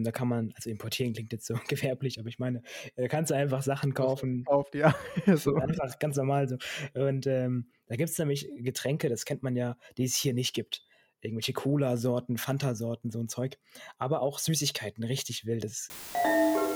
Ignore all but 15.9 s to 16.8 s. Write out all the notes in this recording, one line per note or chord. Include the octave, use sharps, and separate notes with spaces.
F5
D#4 E5
G4 B4